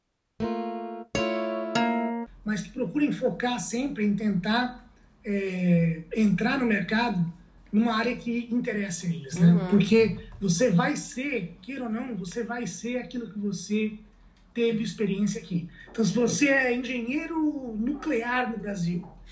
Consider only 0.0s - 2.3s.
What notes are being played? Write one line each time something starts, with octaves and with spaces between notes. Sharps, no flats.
A3 A#3 F4
A3 E4 F4 C#5
A#3